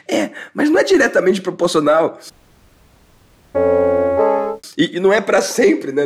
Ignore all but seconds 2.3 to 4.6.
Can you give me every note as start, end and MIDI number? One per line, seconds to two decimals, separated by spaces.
3.55 4.10 41
3.55 4.52 61
4.18 4.50 56
4.18 4.50 68
4.18 4.50 69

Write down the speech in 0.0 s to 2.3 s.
É, mas não é diretamente proporcional.